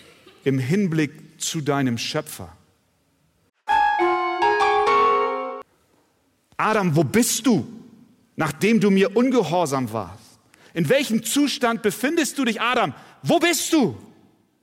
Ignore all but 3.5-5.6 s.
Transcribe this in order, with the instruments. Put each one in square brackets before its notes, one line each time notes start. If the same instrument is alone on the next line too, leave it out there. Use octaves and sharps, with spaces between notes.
[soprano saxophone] G#5 [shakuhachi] A5
[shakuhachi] F4 [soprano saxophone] F#5
[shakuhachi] G#4 [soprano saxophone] G#5 [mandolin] A#5
[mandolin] G5 C#6 D6
[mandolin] C4 F#4 C#6 [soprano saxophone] A#4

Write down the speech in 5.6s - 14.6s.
Adam, wo bist du, nachdem du mir ungehorsam warst? In welchem Zustand befindest du dich, Adam? Wo bist du?